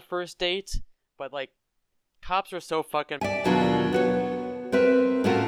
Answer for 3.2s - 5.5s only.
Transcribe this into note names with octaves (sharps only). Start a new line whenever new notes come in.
D5 E5 G#5
D#2 B2 F#3 D4 F4 A#4
B3 F#4 C#5
C4 A#4 B4 E5
A2 A3 C#4 F4 F#4 A#4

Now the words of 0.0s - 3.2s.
first date, but like, cops are so fucking